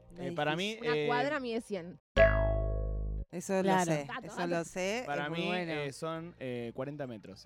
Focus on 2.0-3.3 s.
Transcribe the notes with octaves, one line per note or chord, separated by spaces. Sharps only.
G#1 C#5 E5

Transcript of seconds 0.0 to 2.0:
Eh, para mí. Una eh, cuadra mide 100.